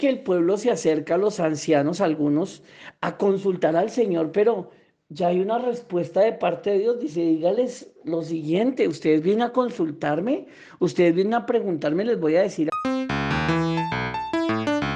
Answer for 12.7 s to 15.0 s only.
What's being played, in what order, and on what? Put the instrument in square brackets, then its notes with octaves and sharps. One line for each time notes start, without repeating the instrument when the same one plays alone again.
[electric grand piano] D#6
C4
C#2
D#2
E3
A5
B1
A5
E4
A2
D4
C#2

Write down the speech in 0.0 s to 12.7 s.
que el pueblo se acerca a los ancianos, algunos, a consultar al Señor, pero ya hay una respuesta de parte de Dios. Dice, dígales lo siguiente, ustedes vienen a consultarme, ustedes vienen a preguntarme, les voy a decir